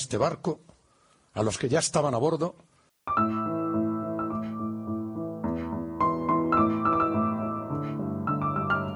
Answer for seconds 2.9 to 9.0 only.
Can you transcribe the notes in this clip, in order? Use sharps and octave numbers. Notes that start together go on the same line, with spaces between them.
D6
A2 E6
E3
A2
E3
E6
A2 D6
A2
A2
E3
E2
E2
E3 C6
E3 C6
E6
A2 D6
E3 E6
D6
E6
A2
A2
D3
G2
D3 E6
D6
G2 E6
F6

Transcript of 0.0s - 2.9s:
este barco, a los que ya estaban a bordo